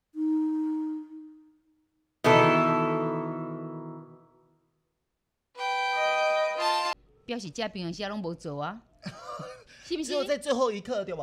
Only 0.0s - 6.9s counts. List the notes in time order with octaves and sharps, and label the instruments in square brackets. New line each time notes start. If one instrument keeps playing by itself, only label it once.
[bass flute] D#4
[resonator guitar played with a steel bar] B2 D#3 E3 A4
[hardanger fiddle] B4 G5
[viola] D#5
[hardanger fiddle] F4 A5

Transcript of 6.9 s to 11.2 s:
表示这病人现在拢无走啊，是不是？只有在最后一刻，对不？